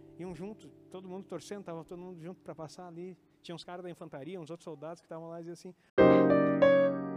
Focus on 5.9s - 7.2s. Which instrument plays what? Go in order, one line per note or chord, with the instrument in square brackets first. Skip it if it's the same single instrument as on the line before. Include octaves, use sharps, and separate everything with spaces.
[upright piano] C#3 F#3 A#3 D#4 G4 [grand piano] C5
[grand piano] D5
C#5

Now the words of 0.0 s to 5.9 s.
iam junto, todo mundo torcendo, estava todo mundo junto para passar ali. Tinha uns caras da infantaria, uns outros soldados que estavam lá e diziam assim: